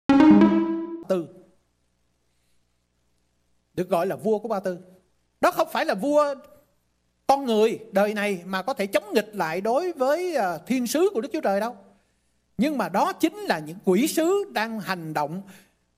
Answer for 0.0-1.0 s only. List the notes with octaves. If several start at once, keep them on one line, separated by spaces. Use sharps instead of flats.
C#4
D#4
G#3
E4